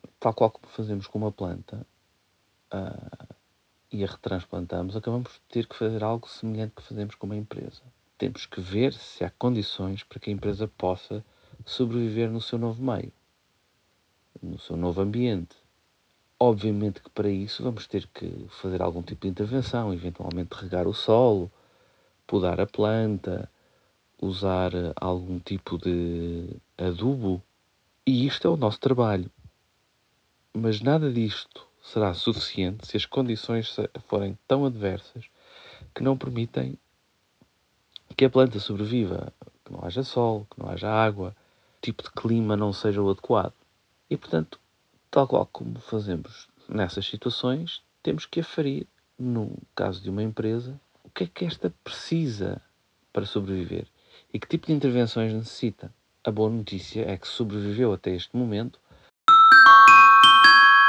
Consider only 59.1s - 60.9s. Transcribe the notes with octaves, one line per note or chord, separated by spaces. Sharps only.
E6
G6
C#6
D#7
G7
G#6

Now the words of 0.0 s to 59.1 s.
Tal qual como fazemos com uma planta, uh, e a retransplantamos, acabamos de ter que fazer algo semelhante que fazemos com uma empresa. Temos que ver se há condições para que a empresa possa sobreviver no seu novo meio, no seu novo ambiente. Obviamente que para isso vamos ter que fazer algum tipo de intervenção, eventualmente regar o solo, podar a planta, usar algum tipo de adubo. E isto é o nosso trabalho. Mas nada disto será suficiente se as condições forem tão adversas que não permitem que a planta sobreviva, que não haja sol, que não haja água, o tipo de clima não seja o adequado. E, portanto, tal qual como fazemos nessas situações, temos que aferir, no caso de uma empresa, o que é que esta precisa para sobreviver e que tipo de intervenções necessita. A boa notícia é que sobreviveu até este momento,